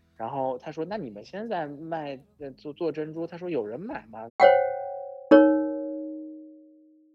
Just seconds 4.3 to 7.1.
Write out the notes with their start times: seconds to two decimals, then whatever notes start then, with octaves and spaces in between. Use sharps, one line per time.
4.40 C5 C#5 F#5 G5
5.31 D#4 A#4 C#5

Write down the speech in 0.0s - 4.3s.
然后她说：“那你们现在卖呃做做珍珠，她说有人买吗？